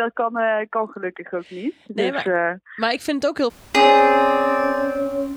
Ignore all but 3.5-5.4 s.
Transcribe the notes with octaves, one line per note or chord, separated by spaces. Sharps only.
C4 C#4 G#4 D5